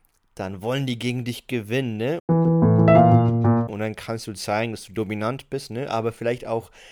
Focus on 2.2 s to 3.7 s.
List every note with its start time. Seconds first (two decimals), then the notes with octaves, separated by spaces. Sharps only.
2.29 E3
2.45 E3
2.62 A2
2.78 E3
2.88 E5
2.95 A#2 F5
3.11 A#2
3.28 A#2
3.44 A#2